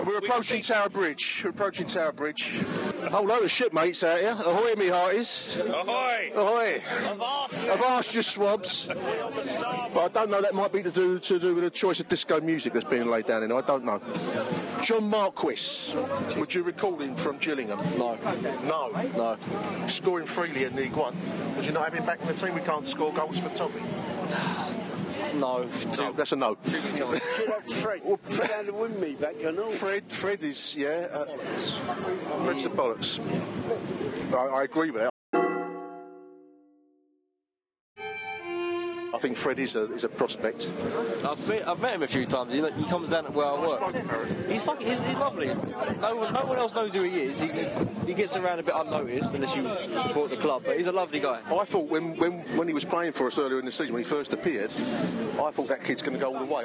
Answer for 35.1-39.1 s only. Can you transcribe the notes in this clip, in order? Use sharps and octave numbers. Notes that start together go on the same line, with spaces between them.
D4 F#4 B4 F5 C#6
A4 G5
F4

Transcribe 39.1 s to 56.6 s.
I think Fred is a is a prospect. I've met, I've met him a few times. He, he comes down to where I work. He's fucking. He's, he's lovely. No one, no one else knows who he is. He, he gets around a bit unnoticed unless you support the club. But he's a lovely guy. I thought when, when, when he was playing for us earlier in the season, when he first appeared, I thought that kid's going to go all the way.